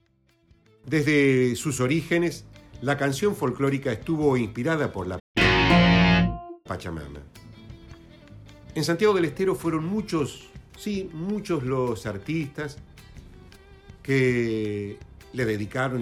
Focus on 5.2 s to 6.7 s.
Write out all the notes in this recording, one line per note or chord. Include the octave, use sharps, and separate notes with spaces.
A1 F#2 A#2 F4 F#4
F3 F4